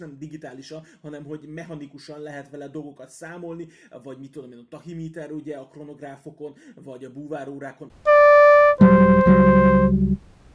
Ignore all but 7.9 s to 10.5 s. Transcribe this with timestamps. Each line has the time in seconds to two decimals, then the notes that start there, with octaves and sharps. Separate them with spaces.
8.08 D5
8.81 D#1 F#3 G3 C5
9.26 C#2 F#3 G3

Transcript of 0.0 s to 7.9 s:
nem digitálisan, hanem hogy mechanikusan lehet vele dolgokat számolni, vagy mit tudom én, a tachimiter ugye a kronográfokon, vagy a búvárórákon